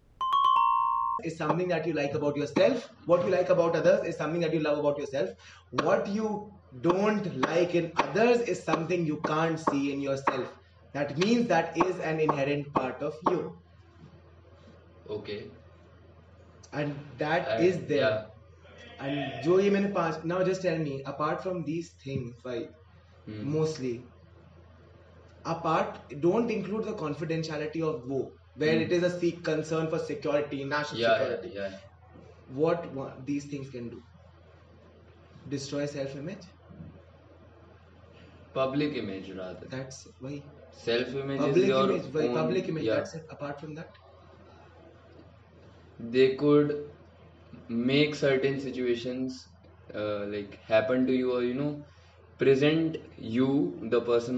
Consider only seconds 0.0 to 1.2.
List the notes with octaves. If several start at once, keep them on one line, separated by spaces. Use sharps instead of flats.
C6
C#6
C6
A#5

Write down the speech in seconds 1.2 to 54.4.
is something that you like about yourself. What you like about others is something that you love about yourself. What you don't like in others is something you can't see in yourself. That means that is an inherent part of you, okay. and that I- is there. yeah. And जो ये मैंने पांच now just tell me apart from these things why Hmm. mostly apart don't include the confidentiality of wo where Hmm. it is a seek concern for security national Yeah, security yeah, yeah. what one, these things can do destroy self image Public image rather. that's why Self image is public your image why own. public image yeah. that's it apart from that they could make certain situations uh, like happen to you or you know present you the person